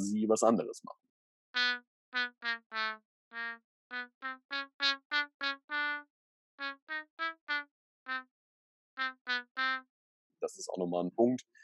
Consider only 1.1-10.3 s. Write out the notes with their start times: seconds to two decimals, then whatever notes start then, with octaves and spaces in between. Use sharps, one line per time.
1.55 B3
2.15 B3
2.44 A#3
2.73 A3
3.34 A#3
3.92 B3
4.22 C4
4.51 C#4
4.81 C#4
5.11 D4
5.41 C#4
5.71 D4
6.60 C#4
6.89 D#4
7.19 E4
7.49 D4
8.08 C4
8.98 C4
9.28 B3
9.57 C4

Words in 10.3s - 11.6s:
Das ist auch nochmal ein Punkt,